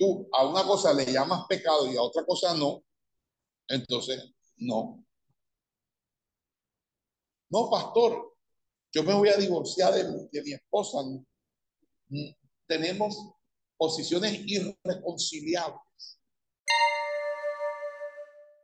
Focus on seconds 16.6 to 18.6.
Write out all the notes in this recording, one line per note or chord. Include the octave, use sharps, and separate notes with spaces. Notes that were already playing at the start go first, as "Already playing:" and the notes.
D5 A#5 C7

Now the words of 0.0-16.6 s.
tú a una cosa le llamas pecado y a otra cosa no, entonces no. No, pastor, yo me voy a divorciar de, mi esposa. Tenemos posiciones irreconciliables.